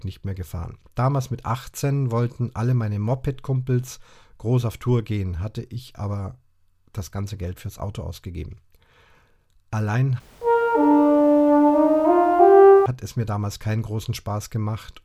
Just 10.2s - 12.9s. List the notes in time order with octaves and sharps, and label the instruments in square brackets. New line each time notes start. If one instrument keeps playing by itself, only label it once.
[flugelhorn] A#4
D4
D#4
F4
G4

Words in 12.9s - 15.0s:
hat es mir damals keinen großen Spaß gemacht